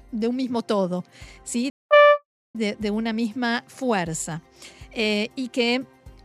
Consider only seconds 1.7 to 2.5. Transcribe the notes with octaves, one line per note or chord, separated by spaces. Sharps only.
D5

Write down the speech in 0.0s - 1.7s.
de un mismo todo, ¿sí?